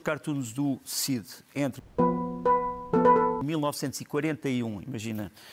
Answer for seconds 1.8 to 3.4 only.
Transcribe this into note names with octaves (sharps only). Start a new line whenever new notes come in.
F3 B3 B4
B4
F3 B3 A4
B4
A4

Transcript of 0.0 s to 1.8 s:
cartoons do Cid entre